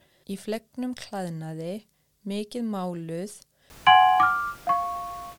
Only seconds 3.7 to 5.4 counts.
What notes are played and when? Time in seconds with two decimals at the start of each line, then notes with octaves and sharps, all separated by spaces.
3.87 F#5 G#5 C6 G#6 D7 F#7
4.20 D6 F6
4.67 F5 C#6